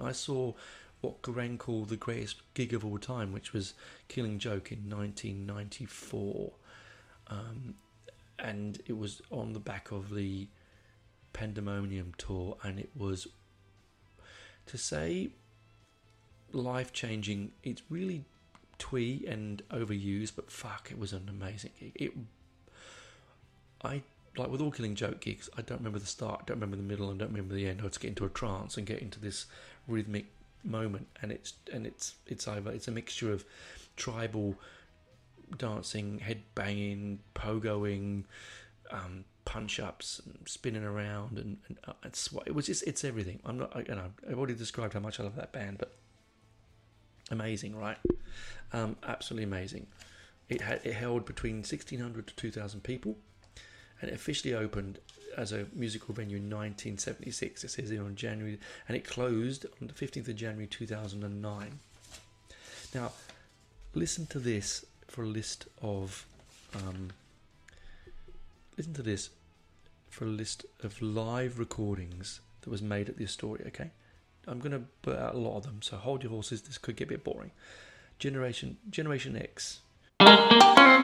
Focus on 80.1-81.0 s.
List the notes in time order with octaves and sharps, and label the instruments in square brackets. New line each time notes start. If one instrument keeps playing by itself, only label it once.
[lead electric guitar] G3
[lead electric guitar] G#3 [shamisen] A#4
[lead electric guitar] A#3
[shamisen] G4
[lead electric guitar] C#4 [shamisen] F4
[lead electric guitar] C4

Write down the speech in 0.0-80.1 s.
I saw what Kerrang called the greatest gig of all time, which was Killing Joke in 1994. Um, and it was on the back of the Pandemonium tour, and it was to say life changing. It's really twee and overused, but fuck, it was an amazing gig. It, I like with all Killing Joke gigs. I don't remember the start, don't remember the middle, and don't remember the end. I just get into a trance and get into this rhythmic moment, and it's and it's it's over. it's a mixture of tribal dancing, head banging, pogoing, um, punch ups, and spinning around, and, and uh, it's what it was just it's everything. I'm not I, you know I've already described how much I love that band, but amazing, right? Um, absolutely amazing. It had it held between 1600 to 2000 people, and it officially opened as a musical venue in 1976. It says here on January, and it closed on the 15th of January 2009. Now, listen to this for a list of. Um, listen to this for a list of live recordings that was made at the Astoria. Okay, I'm going to put out a lot of them, so hold your horses. This could get a bit boring. Generation Generation X